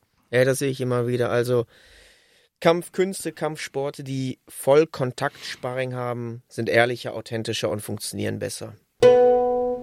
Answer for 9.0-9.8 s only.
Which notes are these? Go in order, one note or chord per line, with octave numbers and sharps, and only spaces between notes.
B3